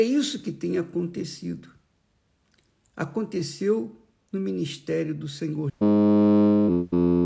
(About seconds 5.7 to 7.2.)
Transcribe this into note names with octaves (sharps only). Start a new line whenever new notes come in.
G#2
F2
F2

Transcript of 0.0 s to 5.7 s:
é isso que tem acontecido. Aconteceu no ministério do Senhor